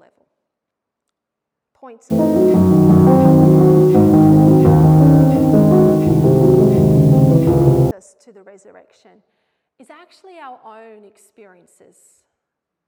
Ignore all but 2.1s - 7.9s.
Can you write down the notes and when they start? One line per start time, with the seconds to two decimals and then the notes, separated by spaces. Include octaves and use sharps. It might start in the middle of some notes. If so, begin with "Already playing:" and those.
Already playing: E3 A3 C4
2.19 D#4
2.36 F#3
2.54 F#2
2.71 D#3
2.89 F#2
3.07 C4
3.24 D#3
3.42 F#3
3.59 F#4
3.77 F#3
3.94 G#2
4.13 D#3
4.30 C4
4.47 F#3
4.65 D#2
4.83 D#3
5.00 C#4
5.18 C4
5.36 D#3
5.53 G#3
5.71 F#4
5.88 D#3
6.06 C2
6.24 C3
6.41 F#3
6.59 G#3
6.77 D#2
6.94 C#3
7.12 C4
7.29 E3
7.47 C#2
7.65 C3